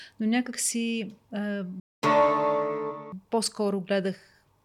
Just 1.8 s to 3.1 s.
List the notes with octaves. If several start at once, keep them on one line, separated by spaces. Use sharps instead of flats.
D3 D#3 A3 D4 A4 C#5